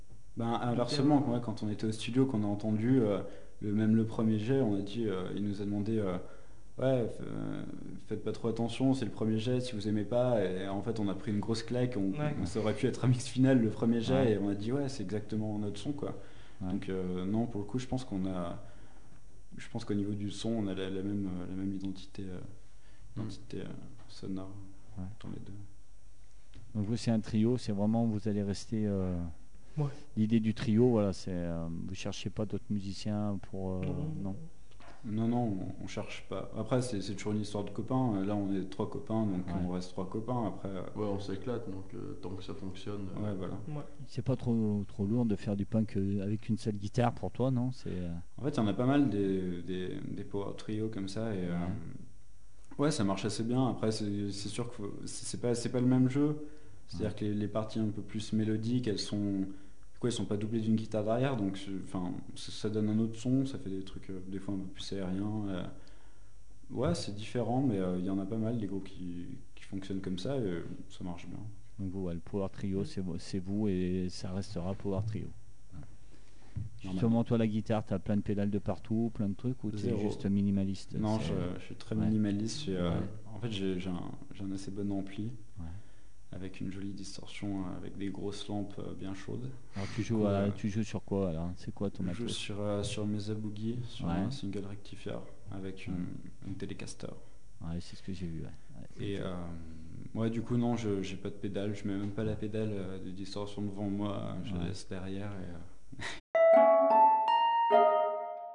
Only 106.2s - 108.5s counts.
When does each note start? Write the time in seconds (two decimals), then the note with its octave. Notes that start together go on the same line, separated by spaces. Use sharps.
106.35 E5
106.53 C#4 F#5
106.90 A5
107.28 A#5
107.70 G#4 D#5 F5